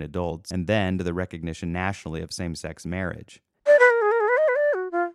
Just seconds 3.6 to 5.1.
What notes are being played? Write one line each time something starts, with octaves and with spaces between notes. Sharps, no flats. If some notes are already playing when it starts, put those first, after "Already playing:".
D5
B4
A#4
G#4
A#4
G#4
B4
D#5
B4
D5
F#4
F4